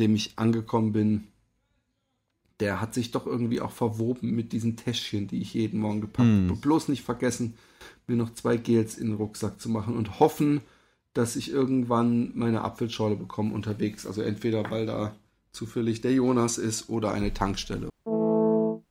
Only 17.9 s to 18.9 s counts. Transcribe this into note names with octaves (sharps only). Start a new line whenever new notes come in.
E3 A3